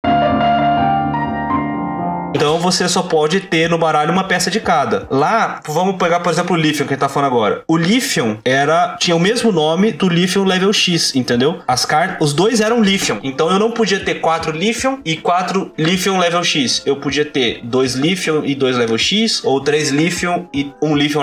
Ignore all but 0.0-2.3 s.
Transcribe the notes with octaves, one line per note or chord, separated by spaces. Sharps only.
D2 F5
D5
D2
F5
D3
F5
D2 G5
D2
A#5
D2
D2 C6
F3
F3